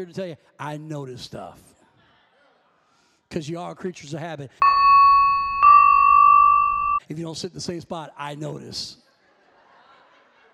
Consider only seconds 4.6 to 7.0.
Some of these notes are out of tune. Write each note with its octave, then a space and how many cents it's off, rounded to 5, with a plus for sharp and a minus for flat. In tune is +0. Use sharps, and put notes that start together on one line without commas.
C#6 +10
D6 -15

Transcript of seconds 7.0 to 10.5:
If you don't sit in the same spot, I notice.